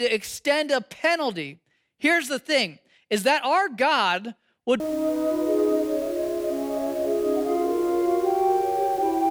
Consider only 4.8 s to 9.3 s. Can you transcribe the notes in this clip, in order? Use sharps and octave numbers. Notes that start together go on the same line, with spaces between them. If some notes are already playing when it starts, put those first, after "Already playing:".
Already playing: D#4 D#5
C#4
B4
F4
G#4
C#4
C#5 D#5
E5
F4
D#5
G#4 E5
D#5
C#4
E5
C#5 D#5
F4 E5
D#5
G#4 E5
C#4 D#4 D#5
F#5
F4 F#4 F5
A#4
C#5
F#4
F#4 G4 G5
A#4
C#5
F#4
E4